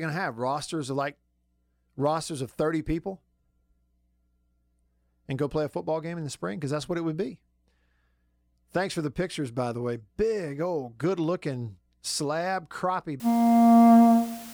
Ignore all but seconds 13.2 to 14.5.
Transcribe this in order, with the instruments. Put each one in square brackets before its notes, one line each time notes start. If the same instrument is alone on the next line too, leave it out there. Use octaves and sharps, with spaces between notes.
[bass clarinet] A#3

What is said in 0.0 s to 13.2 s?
going to have? Rosters of like rosters of 30 people and go play a football game in the spring? Because that's what it would be. Thanks for the pictures, by the way. Big, oh, old, good looking slab crappie